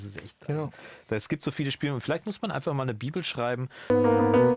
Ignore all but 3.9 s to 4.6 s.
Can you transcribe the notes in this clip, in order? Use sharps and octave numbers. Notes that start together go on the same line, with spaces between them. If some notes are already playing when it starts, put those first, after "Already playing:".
Already playing: G#2 B3
A#3
B3
B2 B3